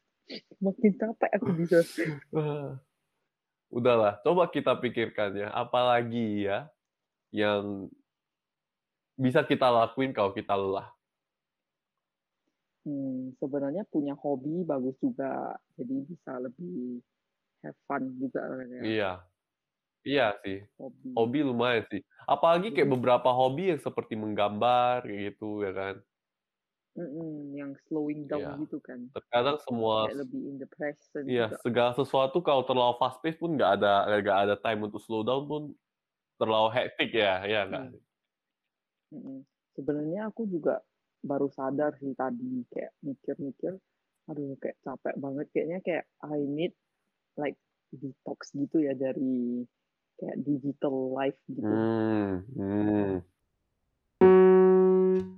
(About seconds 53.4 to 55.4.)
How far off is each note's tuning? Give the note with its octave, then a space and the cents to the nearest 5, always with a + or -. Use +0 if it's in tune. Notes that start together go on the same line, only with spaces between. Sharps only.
F#3 +15